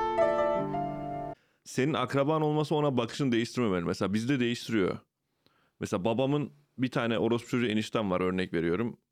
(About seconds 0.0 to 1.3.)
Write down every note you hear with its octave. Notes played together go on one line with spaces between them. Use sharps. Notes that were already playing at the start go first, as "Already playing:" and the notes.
Already playing: A#2 A4
E5
D5
D5
D3 G3
F5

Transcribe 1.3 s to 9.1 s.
senin akraban olması ona bakışını değiştirmemeli. Mesela bizde değiştiriyor. Mesela babamın bir tane orospu çocuğu eniştem var örnek veriyorum.